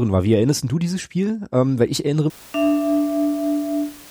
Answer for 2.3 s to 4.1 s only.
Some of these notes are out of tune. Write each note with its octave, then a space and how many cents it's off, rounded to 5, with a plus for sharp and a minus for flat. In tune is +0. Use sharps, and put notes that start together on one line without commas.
D4 +0 E5 +15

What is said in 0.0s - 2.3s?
drin war. Wie erinnerst du dieses Spiel? Ähm, weil ich erinnere